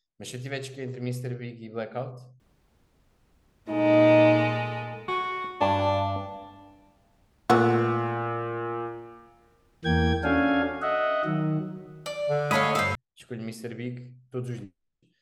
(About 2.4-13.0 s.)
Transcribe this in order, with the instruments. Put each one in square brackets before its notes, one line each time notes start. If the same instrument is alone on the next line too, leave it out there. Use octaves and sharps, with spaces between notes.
[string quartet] A#2 G#3 A4 [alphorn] D#4
[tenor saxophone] F#4 [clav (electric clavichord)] G#5
[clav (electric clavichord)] G2 G#5 [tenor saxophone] D4
[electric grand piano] A#2 [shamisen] A3 B3 F#4
[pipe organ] E2 E3 A#3 G5 G#6
C#4 D4 F#4 A4 F5 G#5
D#5 E5 F#5
D#3 F#3
[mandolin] D5
[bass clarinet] D3
[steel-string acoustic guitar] A3 C#5 [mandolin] G#4 A4 F5 [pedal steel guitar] D#5 B5
[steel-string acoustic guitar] G2 F5 [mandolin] C5 E6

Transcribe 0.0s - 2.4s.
Mas se eu tiver de escolher entre Mr. Big e Blackout,